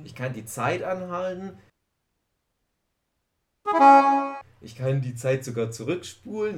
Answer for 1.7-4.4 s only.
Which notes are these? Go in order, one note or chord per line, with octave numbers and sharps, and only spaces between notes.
G#4
E4
C#4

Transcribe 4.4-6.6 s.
Ich kann die Zeit sogar zurückspulen.